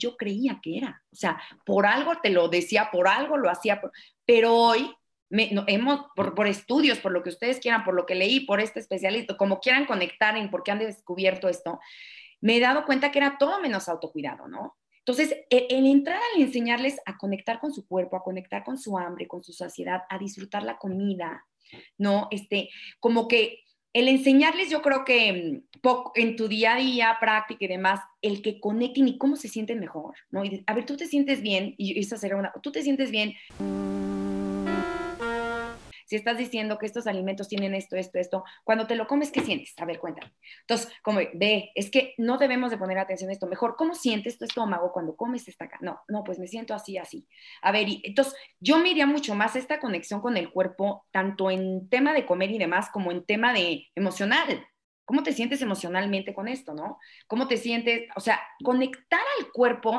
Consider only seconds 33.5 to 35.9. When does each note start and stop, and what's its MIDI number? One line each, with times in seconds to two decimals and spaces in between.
33.60 34.82 55
33.60 34.82 62
34.65 35.12 54
34.65 35.12 64
34.65 35.12 65
35.20 35.69 58
35.20 35.67 70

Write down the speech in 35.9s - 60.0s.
si estás diciendo que estos alimentos tienen esto, esto, esto, cuando te lo comes, ¿qué sientes? A ver, cuéntame. Entonces, como ve, es que no debemos de poner atención a esto, mejor, ¿cómo sientes tu estómago cuando comes esta No, no, pues me siento así, así. A ver, y, entonces, yo me mucho más esta conexión con el cuerpo, tanto en tema de comer y demás, como en tema de emocional, ¿Cómo te sientes emocionalmente con esto, no? ¿Cómo te sientes? O sea, conectar al cuerpo.